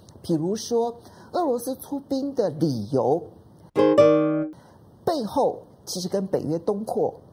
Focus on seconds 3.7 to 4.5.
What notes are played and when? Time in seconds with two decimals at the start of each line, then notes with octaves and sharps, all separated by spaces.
3.76 D#3 G#4 C5
3.98 D#3 D5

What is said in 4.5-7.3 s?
背后，其实跟北约东扩。